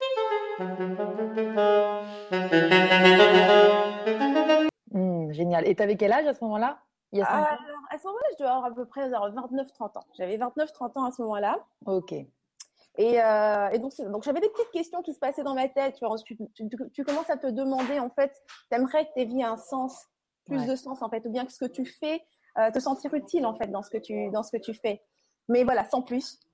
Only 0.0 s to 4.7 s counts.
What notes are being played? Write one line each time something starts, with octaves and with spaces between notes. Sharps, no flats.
C5
A4
G#4
F#3
F#3
G#3
A3
A3
G#3
F#3
E3
F#3
F#3
F#3
G#3
F#3
G#3
A3
C#4
D#4
D#4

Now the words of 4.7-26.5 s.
Hmm, génial. Et t'avais quel âge à ce moment-là? Il y a Alors, à ce moment-là, je devais avoir à peu près 29-30 ans. J'avais 29-30 ans à ce moment-là. Ok. Et, euh, et donc, donc j'avais des petites questions qui se passaient dans ma tête. Tu, tu, tu, commences à te demander, en fait, t'aimerais que tes vies aient un sens, plus de sens, en fait, ou bien que ce que tu fais, euh, te sentir utile, en fait, dans ce que tu, dans ce que tu fais. Mais voilà, sans plus.